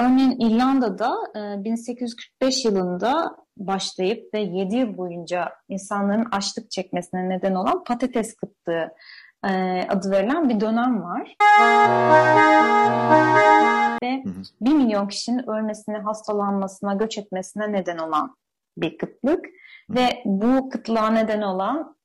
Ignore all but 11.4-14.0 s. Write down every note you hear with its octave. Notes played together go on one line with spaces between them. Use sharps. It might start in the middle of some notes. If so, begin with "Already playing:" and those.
Already playing: G#4
A#3
B2
D#4
G#4
A#3
B2
D#4
G#4
A#3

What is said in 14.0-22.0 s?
ve hı hı. 1 milyon kişinin ölmesine, hastalanmasına, göç etmesine neden olan bir kıtlık. Hı. Ve bu kıtlığa neden olan